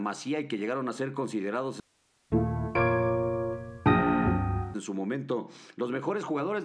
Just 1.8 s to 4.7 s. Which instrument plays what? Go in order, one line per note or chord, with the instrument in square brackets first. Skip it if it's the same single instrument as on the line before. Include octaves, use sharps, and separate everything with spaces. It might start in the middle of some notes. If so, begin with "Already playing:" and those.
[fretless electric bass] D#2 A#2 [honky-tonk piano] A3 E4 F4
[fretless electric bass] F1 A#2 [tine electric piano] F4 A#4 C#5 [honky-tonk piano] D6 G#6 D7
[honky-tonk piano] A#1 F#3 A#6 [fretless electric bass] D4 [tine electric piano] G5 D#6
[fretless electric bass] C#2 G2 C4 [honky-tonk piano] F#3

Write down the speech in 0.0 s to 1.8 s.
Masía y que llegaron a ser considerados